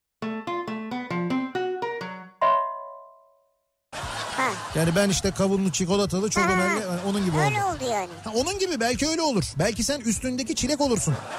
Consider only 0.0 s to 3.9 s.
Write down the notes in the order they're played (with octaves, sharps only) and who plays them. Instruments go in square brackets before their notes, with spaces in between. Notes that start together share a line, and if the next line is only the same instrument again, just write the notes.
[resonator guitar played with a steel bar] A3
F4
A3
B3
F3
C4
F#4
A#4
F#3
[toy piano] C#5 D#5 E5 F#5 B5 C6